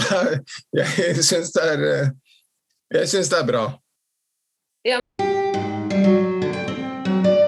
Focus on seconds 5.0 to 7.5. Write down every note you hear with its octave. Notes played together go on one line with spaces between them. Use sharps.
G4
G#2
G3
F#3
D3
G5
C4
F#3
D5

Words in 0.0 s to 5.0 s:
er, jeg syns det er Jeg syns det er bra. Ja,